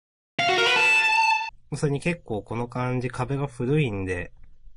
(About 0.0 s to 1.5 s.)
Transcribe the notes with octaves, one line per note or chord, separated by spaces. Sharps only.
F5
F#4
A#4
B4
A5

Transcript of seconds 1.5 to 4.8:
それに結構この感じ壁が古いんで、